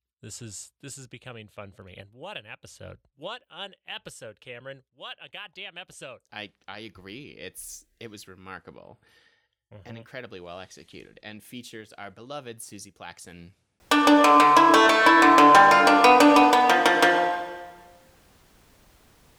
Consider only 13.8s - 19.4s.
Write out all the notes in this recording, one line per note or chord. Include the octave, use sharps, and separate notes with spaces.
D4
D4
D3
D3
E4
A3
A3
E4
D3
D3
G3
F4
D4
B3
D4
B3
B3
F3
F3
F3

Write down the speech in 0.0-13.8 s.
This is this is becoming fun for me. And what an episode! What an episode, Cameron! What a goddamn episode! I I agree. It's it was remarkable and mm-hmm. incredibly well executed, and features our beloved Suzie Plakson